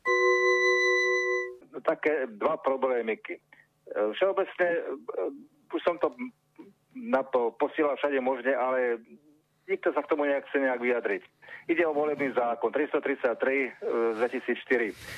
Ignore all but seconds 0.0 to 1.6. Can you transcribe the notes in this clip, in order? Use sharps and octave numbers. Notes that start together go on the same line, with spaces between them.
F#4 B4 C6 B6